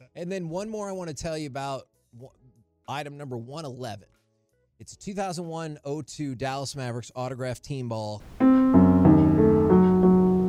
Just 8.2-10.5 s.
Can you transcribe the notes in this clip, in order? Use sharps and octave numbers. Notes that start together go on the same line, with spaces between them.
C4
F#2
D#2
A3
F#3
F#3